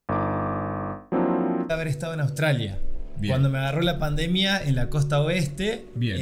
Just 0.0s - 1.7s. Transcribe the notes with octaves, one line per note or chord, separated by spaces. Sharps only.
G1 D#4 D6
F3 F#3 A#3 C4 D4 E4